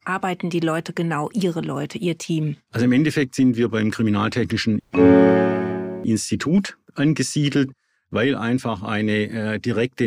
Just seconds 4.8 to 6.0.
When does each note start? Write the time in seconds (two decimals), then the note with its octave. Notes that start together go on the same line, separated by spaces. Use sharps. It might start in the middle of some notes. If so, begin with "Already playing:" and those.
4.95 F#2 A2 C#4 A4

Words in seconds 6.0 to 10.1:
Institut angesiedelt, weil einfach eine äh, direkte